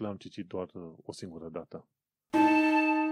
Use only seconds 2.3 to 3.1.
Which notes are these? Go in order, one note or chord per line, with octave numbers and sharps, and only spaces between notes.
D#4 A5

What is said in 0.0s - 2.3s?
le-am citit doar uh, o singură dată.